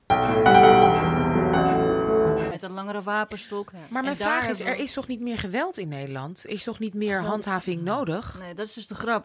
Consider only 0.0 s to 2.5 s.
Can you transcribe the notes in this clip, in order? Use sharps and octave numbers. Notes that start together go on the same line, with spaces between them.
B1 G5
A2
G3 F#5
G5
B1 F#5
E1 G5
E2
C3
F#3
A1 F#5
A2
E3
A3
D#2